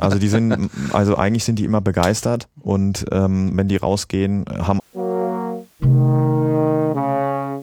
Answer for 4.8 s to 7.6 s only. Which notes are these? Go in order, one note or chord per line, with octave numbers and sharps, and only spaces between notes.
F#3 A#3
C3 D#3 A3
C#3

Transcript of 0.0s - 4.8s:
Also die sind, also eigentlich sind die immer begeistert und ähm, wenn die rausgehen, haben